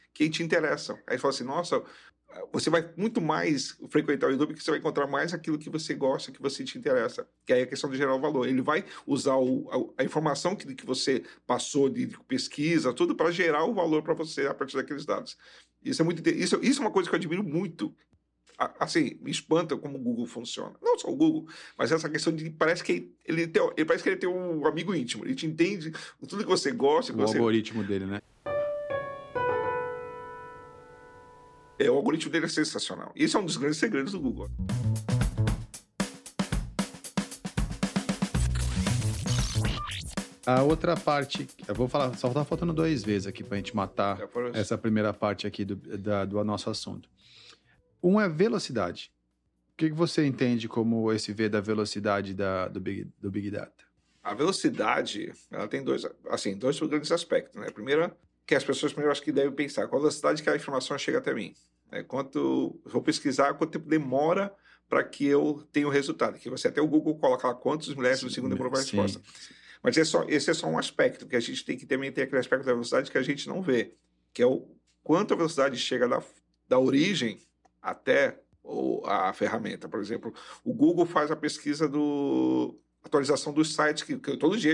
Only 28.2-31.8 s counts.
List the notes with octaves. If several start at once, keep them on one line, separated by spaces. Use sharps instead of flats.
D5
C#5
B4
A4
B4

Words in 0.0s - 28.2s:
que te interessam. Aí fala assim, nossa, você vai muito mais frequentar o YouTube, que você vai encontrar mais aquilo que você gosta, que você te interessa. Que aí é a questão de gerar o valor. Ele vai usar o- a, a informação que, que você passou de pesquisa, tudo para gerar o valor para você a partir daqueles dados. Isso é muito isso, isso é uma coisa que eu admiro muito. A- Assim, me espanta como o Google funciona. Não só o Google, mas essa questão de parece que ele, tem, ele parece que ele tem um amigo íntimo. Ele te entende tudo que você gosta, que O você algoritmo dele, né?